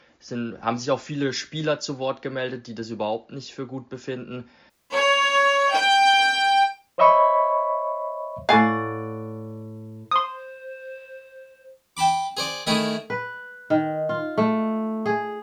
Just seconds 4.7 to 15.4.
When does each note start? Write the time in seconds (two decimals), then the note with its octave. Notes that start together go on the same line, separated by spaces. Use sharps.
4.94 C#5
5.72 G5
6.98 C5 C#5 D#5 E5 B5 C#6
8.49 A2 D5 F5 F#5 G#5
10.11 C5 C6 D#6
11.97 G5 A5 B5 D6
12.37 G#4 C5 D5
12.67 D#3 A3 E4 G#4 D#6
13.10 B4
13.70 D#3
14.09 F4
14.38 A3
15.06 G#4